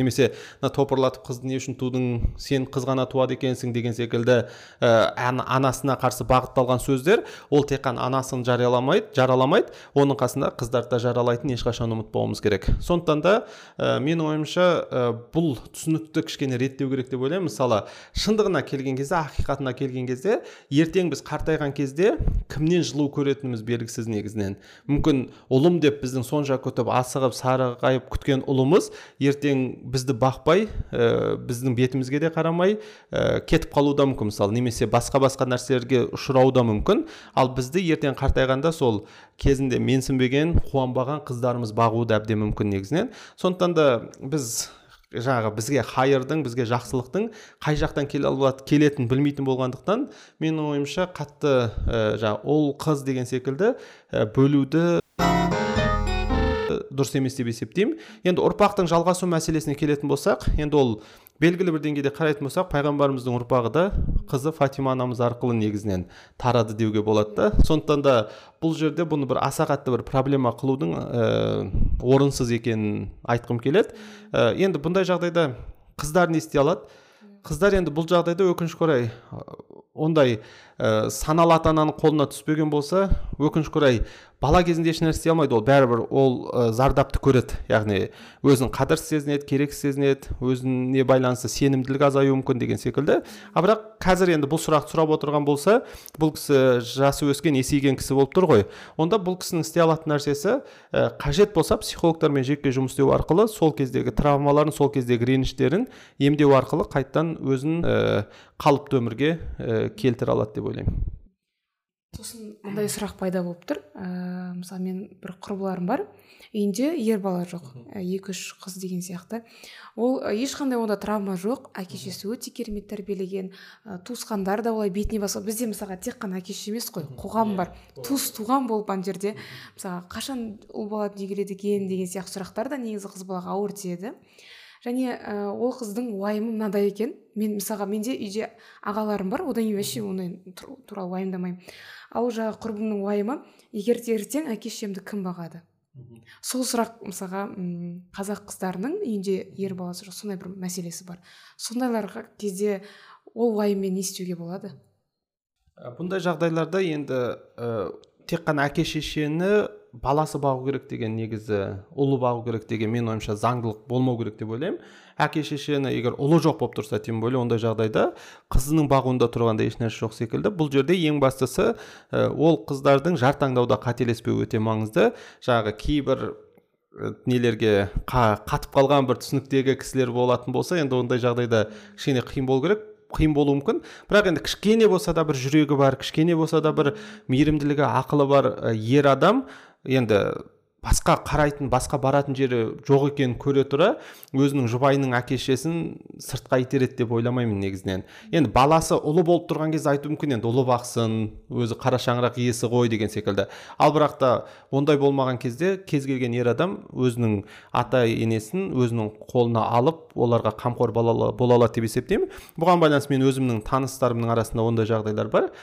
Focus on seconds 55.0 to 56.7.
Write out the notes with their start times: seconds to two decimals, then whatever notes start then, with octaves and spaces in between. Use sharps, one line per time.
55.19 A1 C#3 F3 D#4 F#4 E5 B5
55.51 D2 G#2 G#3 A3
55.76 D#1 D#5 D#6 A6
56.07 F#4 D#7
56.30 G#1 D#2 C4 A4 A#4